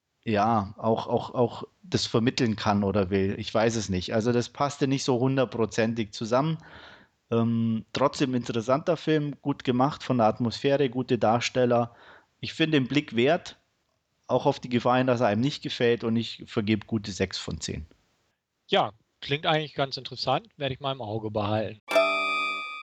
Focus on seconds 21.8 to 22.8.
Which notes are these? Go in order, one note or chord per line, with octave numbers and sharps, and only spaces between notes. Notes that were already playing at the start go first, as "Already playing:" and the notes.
G3 D4 E5 D6 D#6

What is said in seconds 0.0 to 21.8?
ja, auch, auch, auch das vermitteln kann oder will. Ich weiß es nicht. Also das passte nicht so hundertprozentig zusammen. Ähm, trotzdem interessanter Film, gut gemacht von der Atmosphäre, gute Darsteller. Ich finde den Blick wert, auch auf die Gefahr hin, dass er einem nicht gefällt und ich vergebe gute 6 von 10. Ja, klingt eigentlich ganz interessant, werde ich mal im Auge behalten.